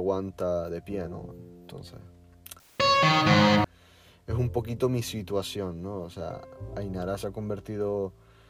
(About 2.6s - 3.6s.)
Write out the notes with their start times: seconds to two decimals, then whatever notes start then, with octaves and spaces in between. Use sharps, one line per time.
2.80 C#5
3.03 D#3
3.26 G#2